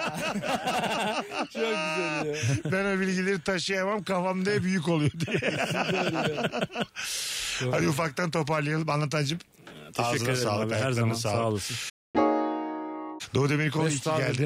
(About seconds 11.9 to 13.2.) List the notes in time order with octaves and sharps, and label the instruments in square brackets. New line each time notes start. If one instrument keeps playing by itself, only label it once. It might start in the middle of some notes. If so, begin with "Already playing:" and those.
[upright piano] A#3 G#4 C#5 [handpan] D#4 F#4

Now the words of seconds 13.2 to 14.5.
Doğu Demirkol iyi ki abi geldin.